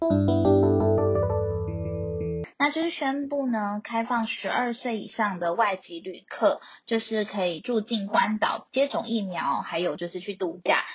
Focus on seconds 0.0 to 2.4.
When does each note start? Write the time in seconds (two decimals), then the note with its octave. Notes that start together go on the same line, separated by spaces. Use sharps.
0.02 E4
0.10 G2 D4
0.28 G2 B3 E4
0.45 G2 D4 G4
0.63 G2 E4 A4
0.80 G2 E4 A4
0.98 G2 A4 D5
1.15 E2 D5
1.23 B4
1.30 E2 A4 D5
1.50 E2
1.68 E3
1.85 E3
2.03 E2
2.21 E3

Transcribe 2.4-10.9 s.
那就是宣布呢，开放十二岁以上的外籍旅客，就是可以住进关岛接种疫苗，还有就是去度假。